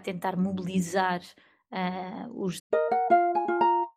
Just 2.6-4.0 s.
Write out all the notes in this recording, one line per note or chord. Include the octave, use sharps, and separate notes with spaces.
A#4 D#5
F#5
F4 F5
G#5
F4
A#5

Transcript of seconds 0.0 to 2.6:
tentar mobilizar os